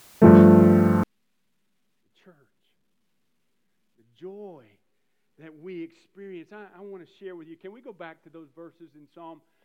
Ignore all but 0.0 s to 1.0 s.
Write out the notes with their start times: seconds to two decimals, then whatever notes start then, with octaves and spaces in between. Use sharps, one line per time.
0.22 G2 F3 A3